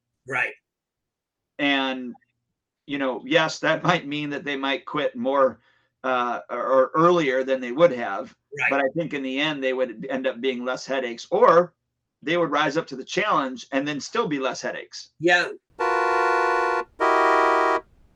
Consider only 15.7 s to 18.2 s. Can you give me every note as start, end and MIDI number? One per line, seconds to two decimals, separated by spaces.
15.80 16.80 65
15.80 16.80 66
15.80 16.80 70
15.80 16.80 71
15.80 16.80 81
17.00 17.76 64
17.00 17.76 66
17.00 17.76 67
17.00 17.76 70
17.00 17.76 75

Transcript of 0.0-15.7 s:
right. And you know, yes, that might mean that they might quit more uh, or earlier than they would have. Right. But I think in the end they would end up being less headaches, or they would rise up to the challenge and then still be less headaches. Yeah,